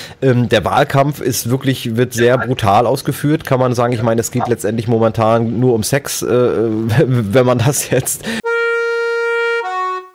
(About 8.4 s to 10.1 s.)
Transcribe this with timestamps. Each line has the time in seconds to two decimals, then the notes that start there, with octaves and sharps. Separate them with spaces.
8.45 A#4
9.64 F#4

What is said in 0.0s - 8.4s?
Ähm, der Wahlkampf ist wirklich, wird sehr brutal ausgeführt, kann man sagen. Ich meine, es geht letztendlich momentan nur um Sex, äh, wenn man das jetzt